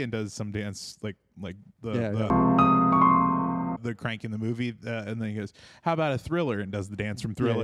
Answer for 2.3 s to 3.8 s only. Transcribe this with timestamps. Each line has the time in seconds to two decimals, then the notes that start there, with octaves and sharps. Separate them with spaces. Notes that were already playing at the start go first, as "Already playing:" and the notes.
Already playing: C#2 C3 F3 C6 C#6
2.59 D#6
2.92 C#6
3.02 C6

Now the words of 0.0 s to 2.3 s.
and does some dance like, like the, Yeah, the, yeah.